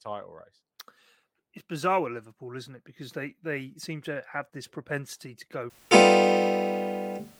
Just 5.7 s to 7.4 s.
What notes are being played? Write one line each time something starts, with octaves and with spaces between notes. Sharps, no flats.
G3 B3 D#4 F4 A4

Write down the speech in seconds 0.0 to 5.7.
title race? It's bizarre with Liverpool, isn't it? Because they they seem to have this propensity to go